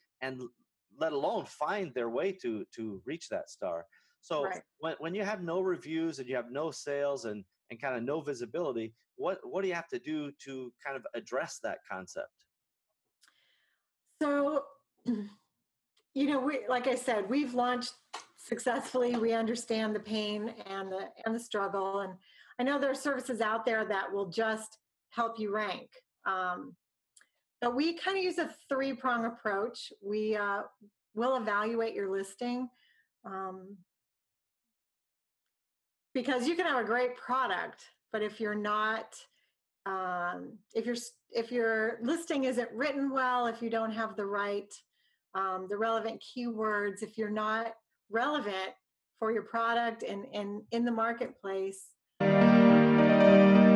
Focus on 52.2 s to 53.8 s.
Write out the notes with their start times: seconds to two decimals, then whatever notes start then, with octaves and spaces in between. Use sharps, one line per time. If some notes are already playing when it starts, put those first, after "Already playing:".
Already playing: D#3 G3 A#3 D#4 D5 F5
52.41 A#3
52.70 D#3
52.98 D#4 D5
53.09 D#5
53.20 D5
53.27 G3
53.55 A#3